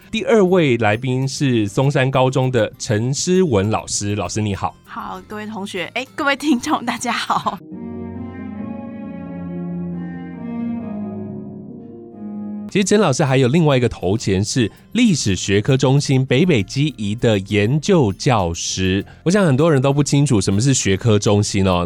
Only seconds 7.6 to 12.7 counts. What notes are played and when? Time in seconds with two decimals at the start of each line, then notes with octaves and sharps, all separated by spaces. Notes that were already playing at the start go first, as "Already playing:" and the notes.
Already playing: D#3 F#3
7.71 F#2 A#3
7.93 F#2
8.15 A#2 C4
8.38 G#3
8.60 A#2 C#4
8.82 G#3
9.03 F2
9.26 F2
9.48 F3
9.69 F2
9.92 D#3 C4
10.13 D#3
10.36 G#1 A#3
10.57 G#2
10.79 G#1 G#3
11.02 F#3
11.24 C#3
11.45 G#1
11.68 A#3
11.90 F4
12.12 G#2 G#3
12.34 G#2